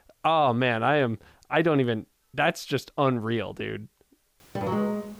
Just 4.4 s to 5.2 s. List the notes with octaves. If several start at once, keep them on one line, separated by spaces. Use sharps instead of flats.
G3
G2
F#3
G#3